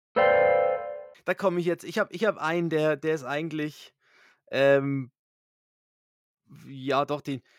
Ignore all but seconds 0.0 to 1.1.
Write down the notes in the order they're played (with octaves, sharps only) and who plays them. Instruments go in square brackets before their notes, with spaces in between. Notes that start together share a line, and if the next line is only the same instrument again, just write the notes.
[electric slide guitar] A4 B4 C5 D5 F5 G5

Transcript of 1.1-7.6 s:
da komme ich jetzt, ich habe ich hab einen, der, der ist eigentlich, ähm, ja doch, den,